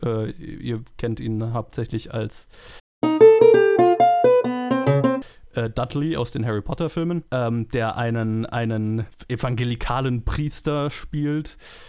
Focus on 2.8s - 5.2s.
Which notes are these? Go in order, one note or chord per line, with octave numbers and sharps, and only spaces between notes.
D#4
A4
A#4
G4
F4
F5
B4
B3
C4
C#3
C4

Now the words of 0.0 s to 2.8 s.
Äh, ihr kennt ihn hauptsächlich als